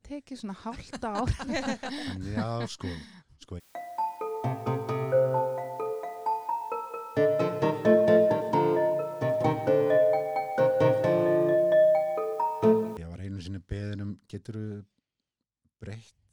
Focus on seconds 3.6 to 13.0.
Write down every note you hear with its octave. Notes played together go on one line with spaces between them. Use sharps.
F5
A5
A4
C3 F5
C3 A4
C3 A4
C5
A5
F5
A4
F5
A5
A#5
A#4
A#4
D3 D#5
D3 F3 A#4
D#3 G3 D#4
F3 A3 D#5
F3 A3 D#5
D#3 G3 D#4
D3 F3 A#5
D#5
A#4
C3 D#3 D#5
F3
C3 D#3 G5
D3 C5
D#5
G5
G5
C3 D#3 C5
C3 D#3 C5
D3 F3 D#5
D#5
D#5
D#5
G5
A4
A#5
F3 A3 A4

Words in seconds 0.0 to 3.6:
tekið svona ár. En já, sko, sko,